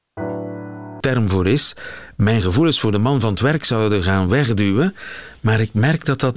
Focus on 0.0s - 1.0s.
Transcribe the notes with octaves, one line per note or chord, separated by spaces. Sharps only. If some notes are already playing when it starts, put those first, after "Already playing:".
A2 F#3 D4 B4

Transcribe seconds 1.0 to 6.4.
term voor is, mijn gevoelens voor de man van het werk zouden gaan wegduwen, maar ik merk dat dat